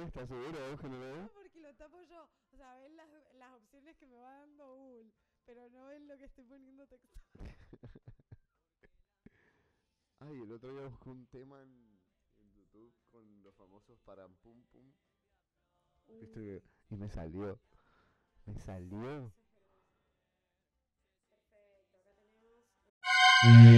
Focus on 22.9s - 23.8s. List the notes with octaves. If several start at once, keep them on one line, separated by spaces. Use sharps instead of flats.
F#5 C6 G6
A#2